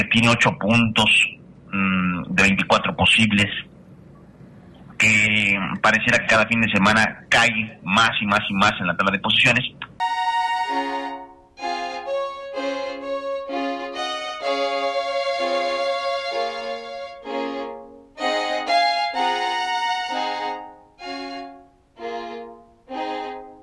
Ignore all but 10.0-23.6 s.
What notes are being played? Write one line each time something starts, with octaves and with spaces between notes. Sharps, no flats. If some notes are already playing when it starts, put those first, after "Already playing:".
Already playing: F#5 A#5
C#4 F4 G#4
C4 F4 G#4 F5 G#5
C#5
C#4 F4 G#4 C5
C#5
C#4 F4 G#4
D#5 F#5
C#4 G#4 C#5 F5
C4 F4 G#4
A#3 F4 G#4
A#3 C#4 F4 G#4
C4 D#4 G#4 D#5 F#5
F5 G#5
C4 F4 G#4 F#5 A#5
C4 D#4 G#4
C#4 F#4 F5 G#5
A#3 F4 G#4
C4 D#4 G#4